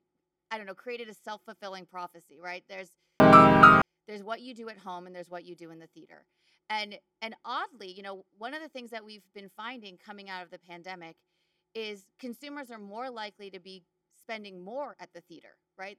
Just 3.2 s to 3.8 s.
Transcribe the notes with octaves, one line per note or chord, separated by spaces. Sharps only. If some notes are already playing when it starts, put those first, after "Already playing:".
Already playing: F2 C3 D#3 G#3
D6 E6
D#6 F6